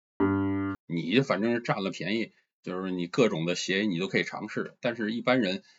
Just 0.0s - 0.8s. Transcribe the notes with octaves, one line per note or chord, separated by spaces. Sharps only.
G2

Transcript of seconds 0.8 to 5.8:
你反正占了便宜，就是你各种的鞋你都可以尝试，但是一般人。